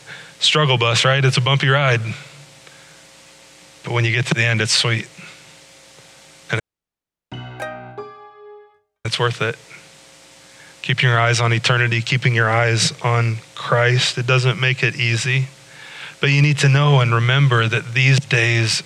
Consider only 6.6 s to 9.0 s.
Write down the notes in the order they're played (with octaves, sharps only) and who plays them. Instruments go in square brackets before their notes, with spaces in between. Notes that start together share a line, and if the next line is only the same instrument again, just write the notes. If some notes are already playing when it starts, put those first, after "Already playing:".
[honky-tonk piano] B1 F#7
[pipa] D#5 G5
[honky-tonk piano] G#4 D6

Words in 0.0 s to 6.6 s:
struggle bus, right? It's a bumpy ride. But when you get to the end, it's sweet and